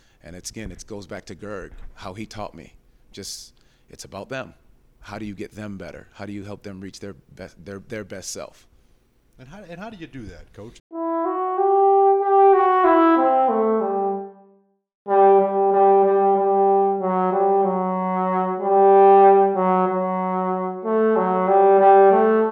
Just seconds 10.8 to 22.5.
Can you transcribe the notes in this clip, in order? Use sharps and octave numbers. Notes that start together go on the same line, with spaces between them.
E4
F#4
G4
G4
F#4
E4
C4
A3
G3
G3
G3
G3
G3
G3
F#3
G3
F#3
G3
F#3
F#3
A3
F#3
G3
G3
A3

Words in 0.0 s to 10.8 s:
And it's again, it goes back to Gerg, how he taught me. Just it's about them. How do you get them better? How do you help them reach their best their their best self? And how, and how do you do that, coach?